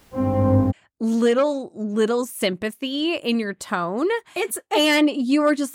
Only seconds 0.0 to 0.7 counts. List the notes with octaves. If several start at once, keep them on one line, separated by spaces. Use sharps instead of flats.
G#1 G2 C4